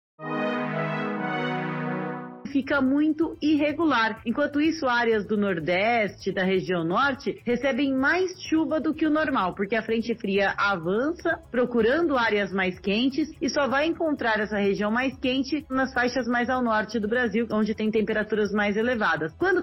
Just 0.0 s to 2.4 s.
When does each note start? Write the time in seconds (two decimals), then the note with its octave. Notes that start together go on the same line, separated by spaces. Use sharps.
0.18 D#3 G#3 B3 D#5
0.67 E5
1.14 D#3 F#3 B3 F#5